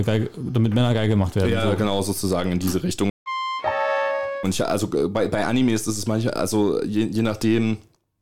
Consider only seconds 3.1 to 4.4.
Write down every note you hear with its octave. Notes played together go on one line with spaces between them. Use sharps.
C6
A4 C#5 D#5 G5 A5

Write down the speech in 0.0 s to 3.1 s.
geil, damit Männer geil gemacht werden. ja so. genau sozusagen in diese Richtung